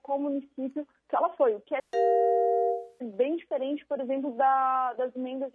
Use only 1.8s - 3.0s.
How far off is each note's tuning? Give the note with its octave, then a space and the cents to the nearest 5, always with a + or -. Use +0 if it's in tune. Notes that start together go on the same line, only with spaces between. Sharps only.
G4 +0 A#4 +10 F5 +0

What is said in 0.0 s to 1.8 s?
qual município que ela foi, o que é